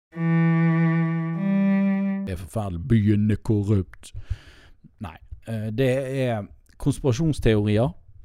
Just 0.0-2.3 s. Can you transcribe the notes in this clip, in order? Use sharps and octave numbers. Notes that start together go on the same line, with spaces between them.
E3
G3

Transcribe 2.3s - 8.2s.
er forferdelig. Er korrupt. Nei. Uh, det er konspirasjonsteorier,